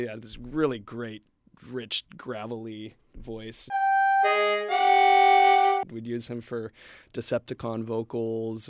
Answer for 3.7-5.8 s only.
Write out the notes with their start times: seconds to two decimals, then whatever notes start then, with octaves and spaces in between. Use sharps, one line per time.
3.71 G5
4.24 G#4 D#5
4.71 G4 F#5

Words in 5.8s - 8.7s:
We'd use him for Decepticon vocals,